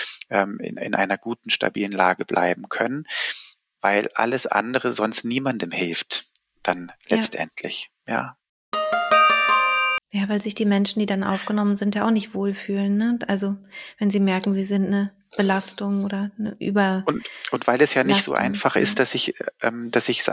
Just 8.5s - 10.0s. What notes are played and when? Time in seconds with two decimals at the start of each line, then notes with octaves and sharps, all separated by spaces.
8.73 D#5 D#6
8.92 F5
9.11 D#5 G6 D7 F7
9.30 D5
9.49 C5 D#6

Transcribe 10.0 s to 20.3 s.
ja. Weil sich die Menschen, die dann aufgenommen sind, ja auch nicht wohlfühlen. Ne? Also wenn sie merken, sie sind eine Belastung oder eine Über. Und, und weil es ja nicht Lastung, so einfach ist, dass ich, ähm, dass ich,